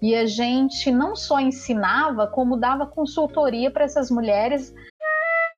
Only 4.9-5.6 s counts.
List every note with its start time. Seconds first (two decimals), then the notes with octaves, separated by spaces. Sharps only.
5.01 D#5
5.22 E5